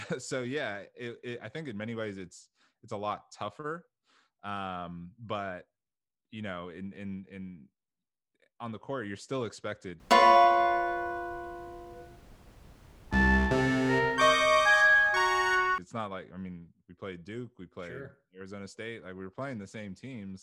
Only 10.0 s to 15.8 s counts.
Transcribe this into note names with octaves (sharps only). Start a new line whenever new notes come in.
F4 B4 C#5
C2 A5
C3 A4
A#4
D#5 C#6 D6 G6
G#5
F#4 A#5 C#6